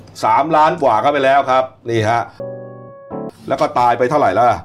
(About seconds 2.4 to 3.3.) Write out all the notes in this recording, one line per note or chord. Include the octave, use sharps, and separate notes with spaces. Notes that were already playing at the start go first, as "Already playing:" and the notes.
Already playing: B2 G3 B3 D4 C#5
D3 F#3 A3 C4 E4